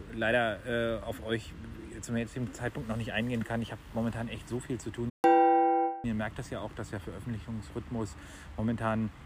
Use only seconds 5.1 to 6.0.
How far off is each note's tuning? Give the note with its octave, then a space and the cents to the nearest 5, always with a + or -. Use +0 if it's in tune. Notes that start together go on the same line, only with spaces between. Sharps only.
E4 +40 B4 +0 G5 +0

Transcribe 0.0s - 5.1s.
leider äh, auf euch zum jetzigen Zeitpunkt noch nicht eingehen kann. Ich habe momentan echt so viel zu tun.